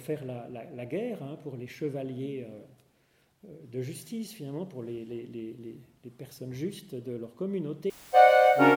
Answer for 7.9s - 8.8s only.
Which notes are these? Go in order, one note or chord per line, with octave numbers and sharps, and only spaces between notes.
C5 D5 D#5 F#5
C#3 C#4 D4 F#4 A#4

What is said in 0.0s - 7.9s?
faire la, guerre, hein, pour les chevaliers euh, de justice, finalement, pour les, les, personnes justes de leur communauté,